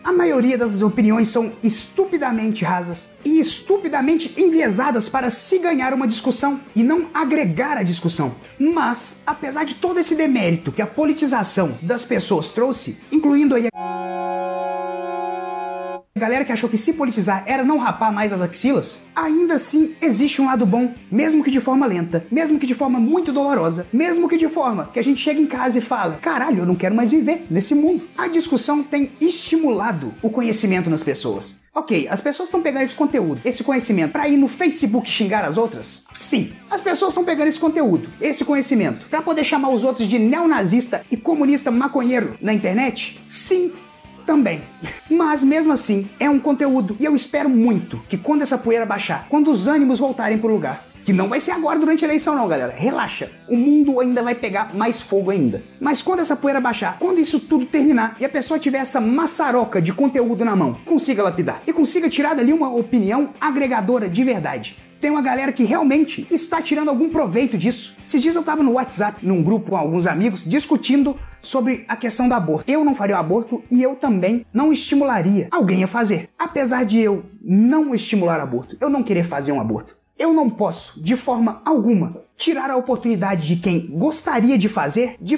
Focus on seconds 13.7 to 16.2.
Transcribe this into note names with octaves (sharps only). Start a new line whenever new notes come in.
F#3 F4 F#5 G#5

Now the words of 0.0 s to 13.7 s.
A maioria das opiniões são estupidamente rasas e estupidamente enviesadas para se ganhar uma discussão e não agregar a discussão. Mas, apesar de todo esse demérito que a politização das pessoas trouxe, incluindo aí a